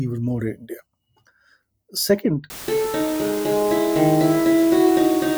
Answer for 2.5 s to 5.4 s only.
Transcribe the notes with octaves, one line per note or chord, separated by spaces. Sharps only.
A4
D#4
G#3
G#3
E4
D#3
E4
E4
F#4
D#4
D#4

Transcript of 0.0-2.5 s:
even more in India. Second,